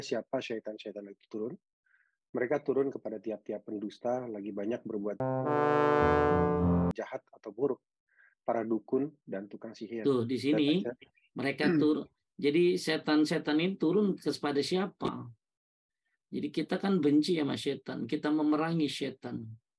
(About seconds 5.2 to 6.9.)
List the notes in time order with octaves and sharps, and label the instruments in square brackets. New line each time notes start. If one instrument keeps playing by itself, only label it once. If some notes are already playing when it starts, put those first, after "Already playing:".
Already playing: [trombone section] C3
B2 D3
[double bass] E2
F2
[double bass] F2 [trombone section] A2 C3